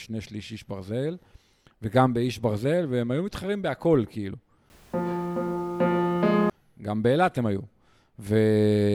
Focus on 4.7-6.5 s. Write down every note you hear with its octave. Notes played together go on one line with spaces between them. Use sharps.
F3
F3
F3
G#3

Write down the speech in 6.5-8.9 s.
גם באילת הם היו. ו...